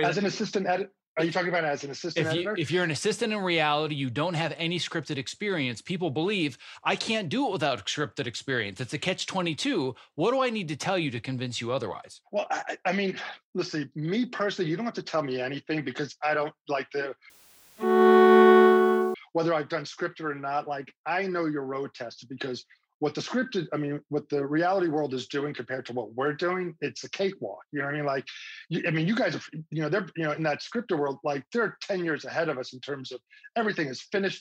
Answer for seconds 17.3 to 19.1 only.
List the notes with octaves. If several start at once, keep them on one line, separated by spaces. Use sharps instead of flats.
A3 F#4